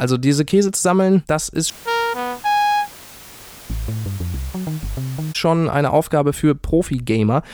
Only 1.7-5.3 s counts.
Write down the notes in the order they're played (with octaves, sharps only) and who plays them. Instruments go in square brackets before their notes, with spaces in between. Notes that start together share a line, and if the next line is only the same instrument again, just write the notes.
[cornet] A#4
B3
G#5
[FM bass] A1
A2
G2
F2
C2
F#3
D#3
G1
C3
D#3